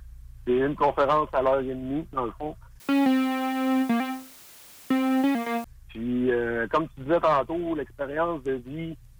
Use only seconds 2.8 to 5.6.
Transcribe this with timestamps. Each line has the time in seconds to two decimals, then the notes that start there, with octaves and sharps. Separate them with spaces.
2.89 C#4
3.06 C4
3.89 A#3
4.00 C4
4.90 C4
5.24 C#4
5.35 A#3
5.46 A#3